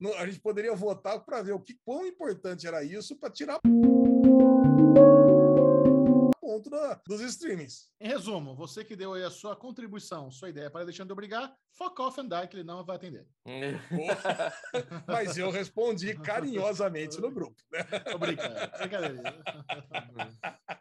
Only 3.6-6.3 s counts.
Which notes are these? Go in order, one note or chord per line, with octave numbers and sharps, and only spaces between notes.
A#3
C4
C4
C4
B4
D3
D#4
C#5
F#4
C5
C4
B3